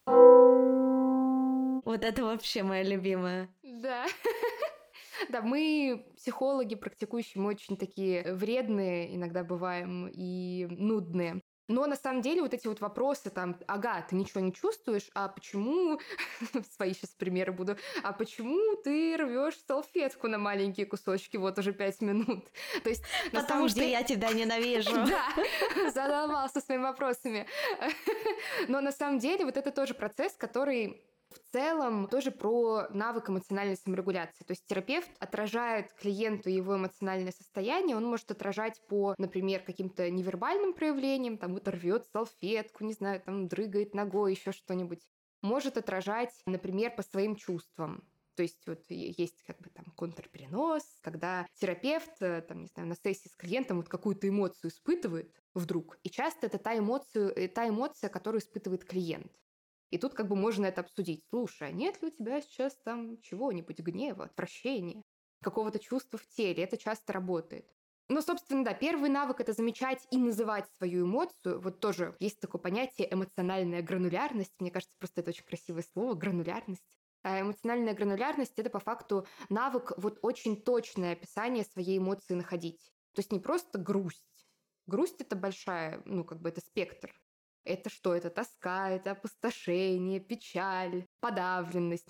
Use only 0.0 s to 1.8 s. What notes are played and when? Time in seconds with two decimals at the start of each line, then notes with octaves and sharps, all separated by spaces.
0.07 C4 B4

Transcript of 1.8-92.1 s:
Вот это вообще моя любимая. Да. Да, мы, психологи, практикующие, мы очень такие вредные иногда бываем и нудные. Но на самом деле вот эти вот вопросы там, ага, ты ничего не чувствуешь, а почему, свои сейчас примеры буду, а почему ты рвешь салфетку на маленькие кусочки вот уже пять минут? То есть, на Потому самом что деле... я тебя ненавижу. Да, задолбался своими вопросами. Но на самом деле вот это тоже процесс, который в целом тоже про навык эмоциональной саморегуляции. То есть терапевт отражает клиенту его эмоциональное состояние, он может отражать по, например, каким-то невербальным проявлениям, там вот рвет салфетку, не знаю, там дрыгает ногой, еще что-нибудь. Может отражать, например, по своим чувствам. То есть вот есть как бы там контрперенос, когда терапевт, э, там, не знаю, на сессии с клиентом вот какую-то эмоцию испытывает вдруг. И часто это та эмоция, э, та эмоция, которую испытывает клиент. И тут как бы можно это обсудить. Слушай, а нет ли у тебя сейчас там чего-нибудь, гнева, отвращения, какого-то чувства в теле? Это часто работает. Ну, собственно, да, первый навык— это замечать и называть свою эмоцию. Вот тоже есть такое понятие эмоциональная гранулярность. Мне кажется, просто это очень красивое слово— гранулярность. А эмоциональная гранулярность— это по факту навык вот очень точное описание своей эмоции находить. То есть не просто грусть. Грусть— это большая, ну, как бы это спектр. Это что? Это тоска, это опустошение, печаль, подавленность.